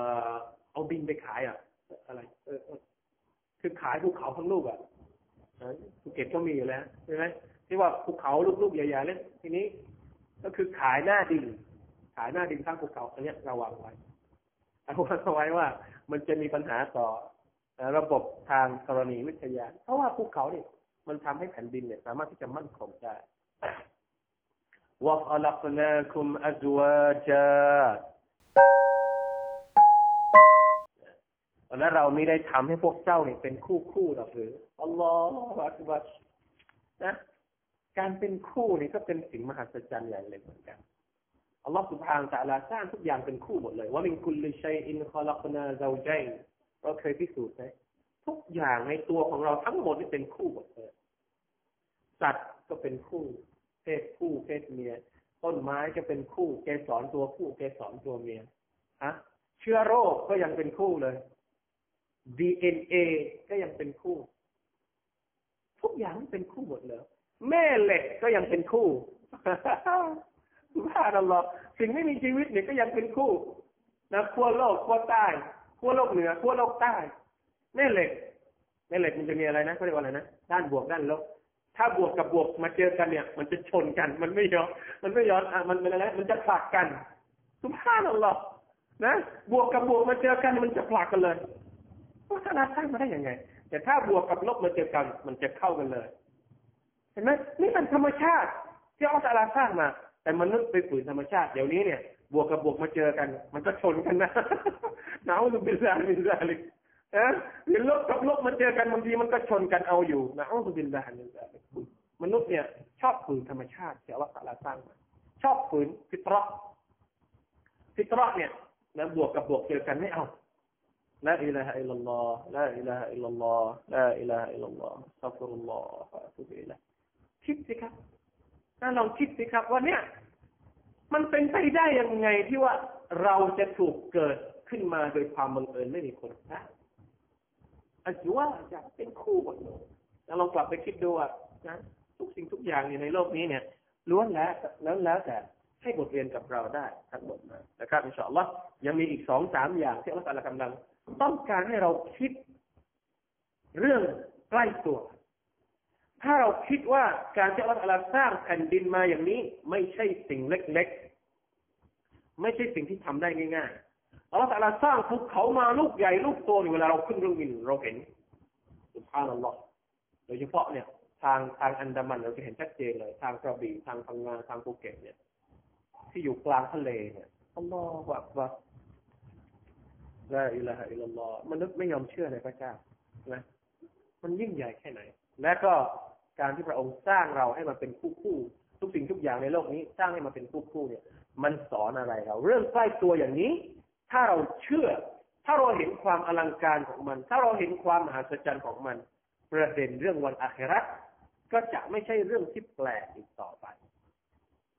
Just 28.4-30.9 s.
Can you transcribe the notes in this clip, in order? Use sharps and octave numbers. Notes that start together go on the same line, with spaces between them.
C#5 G5 A#5 G6
G#5
D#5 C6 B6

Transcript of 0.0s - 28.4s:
อเอาบินไปขายอะอะไร เออคือขายภูเขาทั้งลูกอะภูเก็ตก็มีอยู่แล้วใช่ไหมที่ว่าภูเขาลูกๆใหญ่ๆเล่นทีนี้ก็คือขายหน้าดินขายหน้าดินทั้งภูเขาอันนี้ระวังไว้เอาไว้ว่ามันจะมีปัญหาต่อระบบทางกรณีวิทยา เพราะว่าภูเขาเนี่ยมันทำให้แผ่นดินเนี่ยสามารถที่จะมั่นคงได้วะอัลกนาคุมอัจวาจา